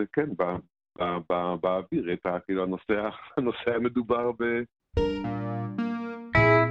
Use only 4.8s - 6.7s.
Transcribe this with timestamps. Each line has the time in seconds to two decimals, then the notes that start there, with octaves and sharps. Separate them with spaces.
4.97 G3 D4 A#4
5.24 A#2
5.78 A#3
6.35 A#2 C4 E4 G#4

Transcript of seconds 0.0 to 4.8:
כן, באוויר, הייתה כאילו הנושא, הנושא המדובר